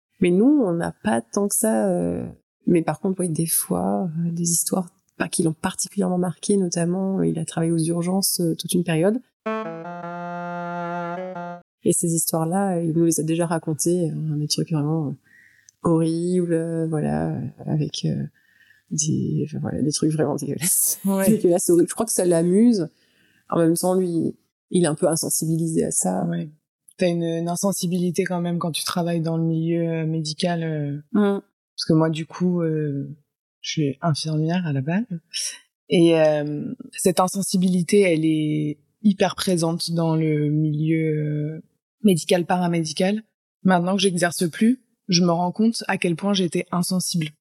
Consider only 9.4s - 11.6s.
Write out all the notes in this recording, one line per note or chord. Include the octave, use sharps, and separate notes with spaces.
A3
E3
F3
F3
F#3
F3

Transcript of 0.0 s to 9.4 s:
Mais nous, on n'a pas tant que ça. Mais par contre, oui, des fois, des histoires pas qui l'ont particulièrement marqué, notamment, il a travaillé aux urgences toute une période.